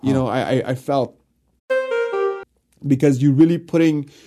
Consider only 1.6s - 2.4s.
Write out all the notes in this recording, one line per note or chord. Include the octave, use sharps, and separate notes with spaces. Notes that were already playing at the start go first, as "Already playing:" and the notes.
C5
A#4
G4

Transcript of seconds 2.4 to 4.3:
because you're really putting